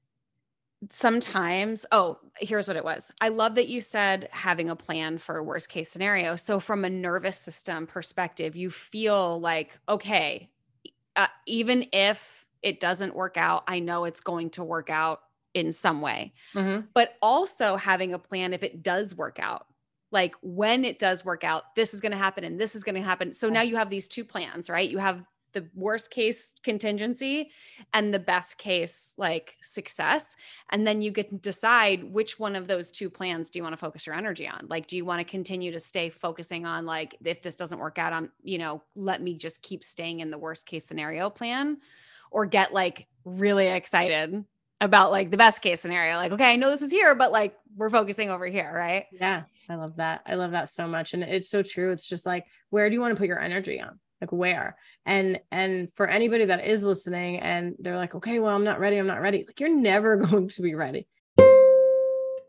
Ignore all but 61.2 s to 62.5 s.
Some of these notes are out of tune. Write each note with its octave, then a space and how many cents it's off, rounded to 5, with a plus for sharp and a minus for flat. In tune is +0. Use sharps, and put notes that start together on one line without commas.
C5 +10